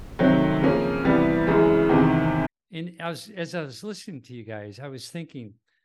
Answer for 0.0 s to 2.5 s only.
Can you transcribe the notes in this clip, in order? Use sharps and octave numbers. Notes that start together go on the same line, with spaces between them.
C3 D#3 F#3 A3 C4
C#3 F3 A#3 C#4
C3 E3 G3 B3
F#2 C#3 E3 G#3
E2 C3 D#3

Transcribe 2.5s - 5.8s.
And I was as I was listening to you guys, I was thinking